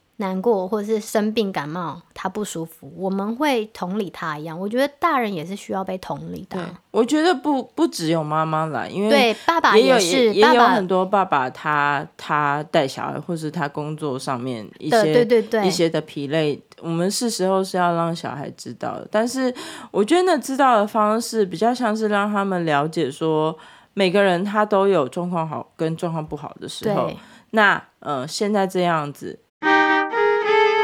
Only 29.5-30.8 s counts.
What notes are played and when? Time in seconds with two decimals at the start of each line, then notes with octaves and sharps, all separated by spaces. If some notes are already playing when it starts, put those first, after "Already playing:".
29.63 D#4 G4
30.11 G#4 A#4
30.44 G#4 A4